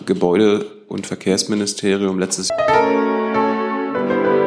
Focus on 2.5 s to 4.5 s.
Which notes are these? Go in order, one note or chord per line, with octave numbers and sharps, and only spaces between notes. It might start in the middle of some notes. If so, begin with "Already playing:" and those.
Already playing: E5
D#5
A4
A3 C#4 F#4 A#4
A4
D3 G3 B3 E4 G4 B4
C5
B4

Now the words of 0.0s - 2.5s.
Gebäude- und Verkehrsministerium letztes